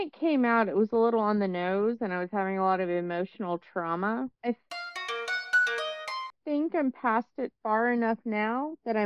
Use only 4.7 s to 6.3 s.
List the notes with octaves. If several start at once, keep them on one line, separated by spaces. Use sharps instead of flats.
F5
F#4
A#3
F#5
F#6
A#3
D#5
C6